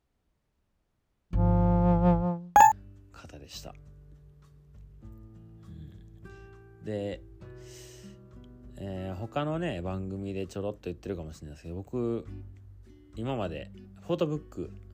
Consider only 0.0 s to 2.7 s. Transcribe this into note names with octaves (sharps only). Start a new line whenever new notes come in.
G#1 F3
A#2 G#5 A5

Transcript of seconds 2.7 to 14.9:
方でした。うん、で、えー、他のね番組でちょろっと言ってるかもしれないですけど僕今までフォトブック